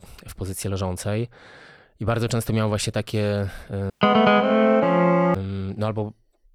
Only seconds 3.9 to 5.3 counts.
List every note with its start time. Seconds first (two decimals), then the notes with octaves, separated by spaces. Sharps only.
4.03 G#3 B3
4.15 A3
4.27 G#3
4.42 A3 C4
4.82 F3 C#4